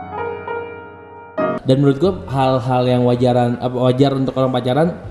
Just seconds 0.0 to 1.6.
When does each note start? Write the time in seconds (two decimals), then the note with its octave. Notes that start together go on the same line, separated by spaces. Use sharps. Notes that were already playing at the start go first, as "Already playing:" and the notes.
Already playing: F#2 D#3 F#5
0.12 G#4
0.18 A#4
0.48 A#4
1.38 C#3 F#3 A#3 D#5